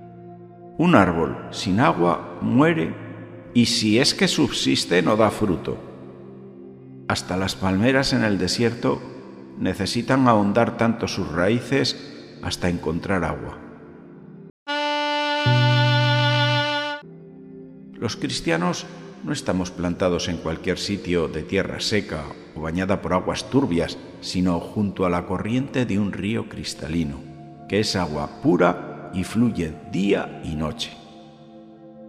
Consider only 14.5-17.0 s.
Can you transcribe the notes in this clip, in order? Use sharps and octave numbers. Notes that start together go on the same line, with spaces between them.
D4
B2